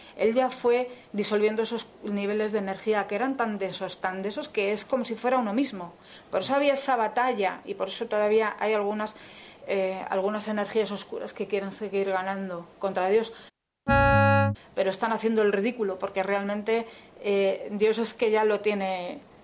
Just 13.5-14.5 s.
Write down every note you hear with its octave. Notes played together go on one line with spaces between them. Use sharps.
F1 A#1 A#3 C#4
G#2